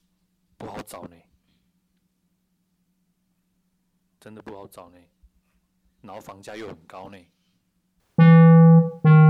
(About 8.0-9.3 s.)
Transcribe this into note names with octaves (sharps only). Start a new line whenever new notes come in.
E3
D#3